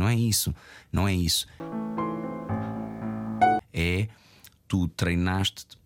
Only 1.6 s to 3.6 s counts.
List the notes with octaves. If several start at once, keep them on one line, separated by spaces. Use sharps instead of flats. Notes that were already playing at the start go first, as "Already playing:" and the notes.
Already playing: E3 C#4
A3
E3 C6
C4
A1
A2
A2
A2
F#5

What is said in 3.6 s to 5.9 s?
É tu treinaste.